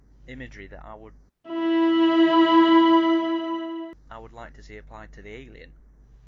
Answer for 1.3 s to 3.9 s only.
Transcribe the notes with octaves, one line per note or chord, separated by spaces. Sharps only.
E4 B5